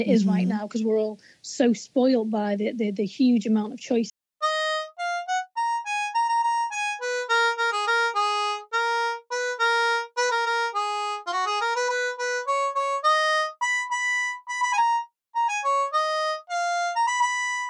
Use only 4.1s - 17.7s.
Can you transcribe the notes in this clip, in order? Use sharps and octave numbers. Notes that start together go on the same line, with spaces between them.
D#5
F5
F#5
A#5
G#5
A#5
A#5
A#5
G#5
B4
A#4
A#4
G#4
A#4
G#4
A#4
B4
A#4
B4
A#4
A#4
G#4
F4
F#4
G#4
A#4
B4
B4
B4
C#5
C#5
D#5
B5
B5
B5
B5
G#5
A#5
A#5
G#5
C#5
D#5
F5
A#5
B5
B5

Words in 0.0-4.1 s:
it is mm-hmm. right now because we're all so spoiled by the, the, the huge amount of choice